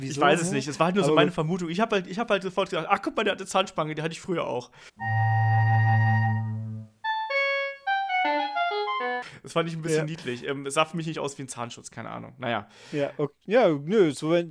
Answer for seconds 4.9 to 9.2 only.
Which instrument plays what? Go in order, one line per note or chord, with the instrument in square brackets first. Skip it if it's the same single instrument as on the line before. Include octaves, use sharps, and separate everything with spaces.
[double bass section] A2 [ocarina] G5 [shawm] A#5
[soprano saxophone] A5
C#5
G5
F#5
D4
G#5
F5
G#4
C6
B3